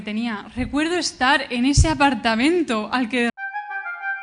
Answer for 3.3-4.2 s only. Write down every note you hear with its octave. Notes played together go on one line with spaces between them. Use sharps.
G5
G#5
G5
F5
G5